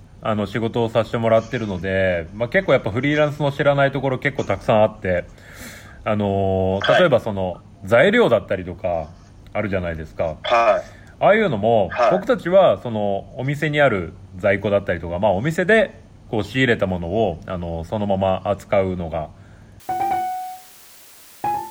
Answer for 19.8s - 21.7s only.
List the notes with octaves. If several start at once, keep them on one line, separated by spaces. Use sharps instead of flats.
F#5
G5
F#5
G#5
A5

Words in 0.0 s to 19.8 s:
あの仕事をさせてもらってるので、まあ結構やっぱフリーランスの知らないところ結構たくさんあって、あのー、例えばその、材料だったりとか、あるじゃないですか。はい。ああいうのも、はい、僕たちはそのお店にある在庫だったりとか、まあ、お店でこう仕入れたものをあのそのまま扱うのが、